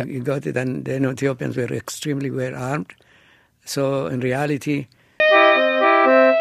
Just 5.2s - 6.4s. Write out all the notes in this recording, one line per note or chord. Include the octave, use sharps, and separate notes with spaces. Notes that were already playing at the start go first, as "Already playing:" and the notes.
Already playing: D#5
E4 G4
C4
E4 G4
C4 E5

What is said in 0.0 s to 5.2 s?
You, got it, and the Ethiopians were extremely well armed. So in reality,